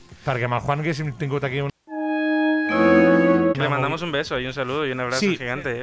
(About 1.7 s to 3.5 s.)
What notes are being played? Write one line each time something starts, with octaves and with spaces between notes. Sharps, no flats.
D#4 G#5
F2 A3 B3 D#4 E4 C#5